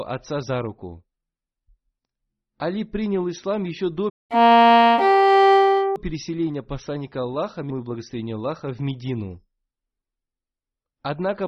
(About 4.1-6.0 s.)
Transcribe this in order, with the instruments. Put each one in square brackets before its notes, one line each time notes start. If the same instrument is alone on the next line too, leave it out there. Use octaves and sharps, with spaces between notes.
[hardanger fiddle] A#3
G4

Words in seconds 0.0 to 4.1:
отца за руку. Али принял ислам еще до